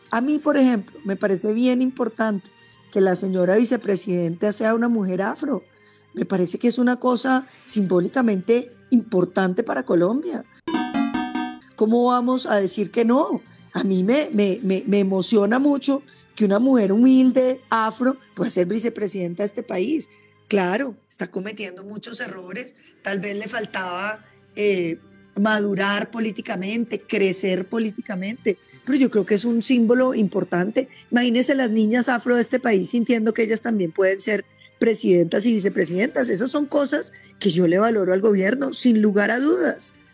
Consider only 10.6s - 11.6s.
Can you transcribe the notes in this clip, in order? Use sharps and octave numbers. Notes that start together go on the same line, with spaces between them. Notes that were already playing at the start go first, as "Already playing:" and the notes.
E4
B3 D#4
A#3 C#4
B3 D#4
B3 D#4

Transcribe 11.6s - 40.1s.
¿Cómo vamos a decir que no? A mí me, me, me, me emociona mucho que una mujer humilde, afro, pueda ser vicepresidenta de este país. Claro, está cometiendo muchos errores, tal vez le faltaba eh, madurar políticamente, crecer políticamente, pero yo creo que es un símbolo importante. Imagínense las niñas afro de este país sintiendo que ellas también pueden ser presidentas y vicepresidentas. Esas son cosas que yo le valoro al gobierno, sin lugar a dudas,